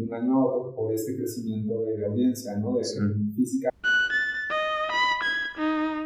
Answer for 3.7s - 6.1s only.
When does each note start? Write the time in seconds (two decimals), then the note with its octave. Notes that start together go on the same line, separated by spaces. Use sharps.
3.84 F#6
4.12 A6
4.50 D#5
4.92 B5
5.23 G#6
5.58 D#4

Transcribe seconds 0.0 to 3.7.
un año a otro por este crecimiento de audiencia, ¿no? De Sí. física